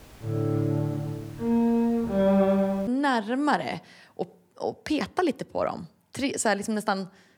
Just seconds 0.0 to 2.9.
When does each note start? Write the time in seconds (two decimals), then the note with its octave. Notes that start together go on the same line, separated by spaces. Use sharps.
0.22 A2 D3
1.38 A#3
2.07 G3